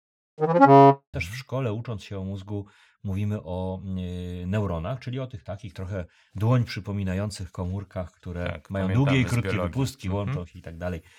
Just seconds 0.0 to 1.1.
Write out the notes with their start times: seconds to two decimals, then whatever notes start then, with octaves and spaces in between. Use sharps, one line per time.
0.41 D#3
0.47 E3
0.53 F3
0.60 C#4
0.66 C#3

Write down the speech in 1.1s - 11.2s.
też w szkole, ucząc się o mózgu, mówimy o e, neuronach, czyli o tych takich trochę dłoń przypominających komórkach, które Tak, mają długie i krótkie wypustki, Mhm. łączą się i tak dalej.